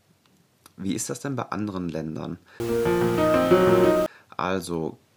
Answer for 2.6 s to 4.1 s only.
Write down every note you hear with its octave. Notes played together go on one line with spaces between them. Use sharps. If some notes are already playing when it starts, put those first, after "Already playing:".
Already playing: A#2
A#3
F3
A#2
D#4
C4
F#3
A#2
D#4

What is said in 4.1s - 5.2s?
Also